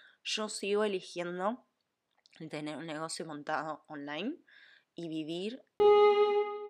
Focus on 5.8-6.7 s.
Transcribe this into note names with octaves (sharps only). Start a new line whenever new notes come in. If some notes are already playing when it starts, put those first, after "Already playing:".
Already playing: G#4